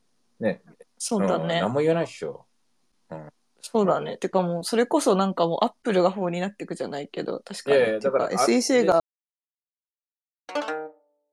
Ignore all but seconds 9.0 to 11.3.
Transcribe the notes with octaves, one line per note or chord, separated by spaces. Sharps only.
F#3
D4
A3
D#3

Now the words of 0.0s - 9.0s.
ね、そうだねん何。も言えないっしょ。そうだね。てかもう、それこそなんかもうアップルが方になっていくじゃないけど、確かに。いやいや、だから、SEC が。